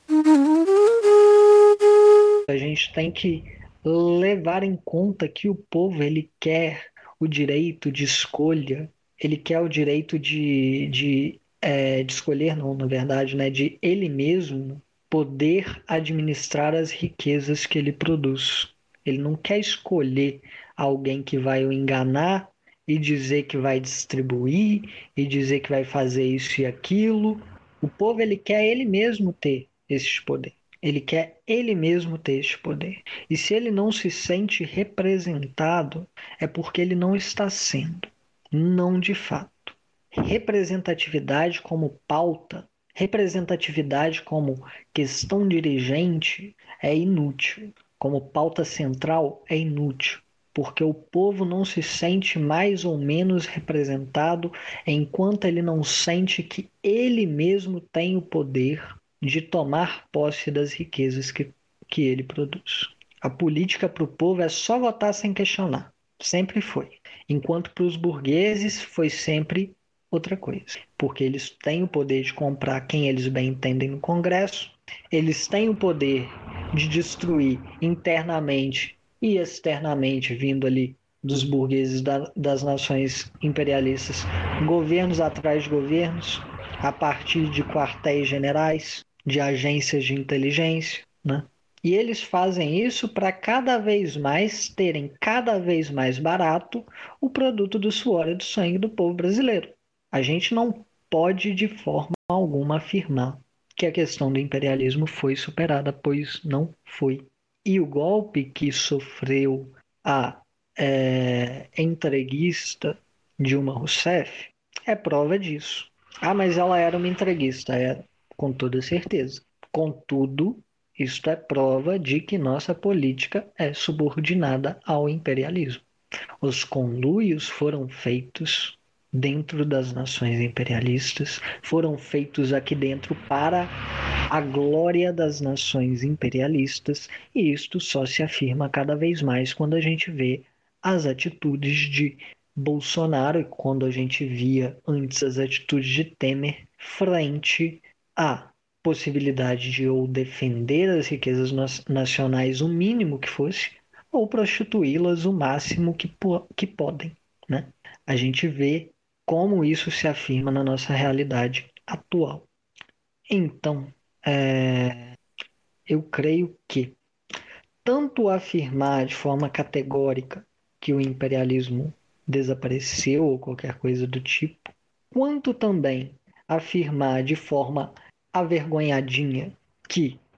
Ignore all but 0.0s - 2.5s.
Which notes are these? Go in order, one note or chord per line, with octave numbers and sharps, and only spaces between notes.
D#4
D#4
C#4
D#4
E4
G4
G#4
A#4
G#4
G#4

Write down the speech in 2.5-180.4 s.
a gente tem que levar em conta que o povo ele quer o direito de escolha, ele quer o direito de, de, é, de escolher, não, na verdade, né, de ele mesmo poder administrar as riquezas que ele produz. Ele não quer escolher alguém que vai o enganar e dizer que vai distribuir e dizer que vai fazer isso e aquilo. O povo ele quer ele mesmo ter esse poder. Ele quer ele mesmo ter este poder. E se ele não se sente representado, é porque ele não está sendo. Não de fato. Representatividade como pauta, representatividade como questão dirigente é inútil. Como pauta central é inútil porque o povo não se sente mais ou menos representado enquanto ele não sente que ele mesmo tem o poder de tomar posse das riquezas que, que ele produz. A política para o povo é só votar sem questionar. Sempre foi. Enquanto para os burgueses foi sempre outra coisa. Porque eles têm o poder de comprar quem eles bem entendem no Congresso, eles têm o poder de destruir internamente e externamente, vindo ali dos burgueses da, das nações imperialistas, governos atrás de governos, a partir de quartéis generais, de agências de inteligência, né? E eles fazem isso para cada vez mais terem cada vez mais barato o produto do suor e do sangue do povo brasileiro. A gente não pode de forma alguma afirmar que a questão do imperialismo foi superada, pois não foi. E o golpe que sofreu a é, entreguista Dilma Rousseff é prova disso. Ah, mas ela era uma entreguista, era com toda certeza. Contudo, isto é prova de que nossa política é subordinada ao imperialismo. Os conluios foram feitos dentro das nações imperialistas, foram feitos aqui dentro para a glória das nações imperialistas, e isto só se afirma cada vez mais quando a gente vê as atitudes de Bolsonaro e quando a gente via antes as atitudes de Temer frente a possibilidade de ou defender as riquezas nacionais o mínimo que fosse, ou prostituí-las o máximo que, que podem. Né? A gente vê como isso se afirma na nossa realidade atual. Então, é, eu creio que tanto afirmar de forma categórica que o imperialismo desapareceu ou qualquer coisa do tipo, quanto também afirmar de forma avergonhadinha que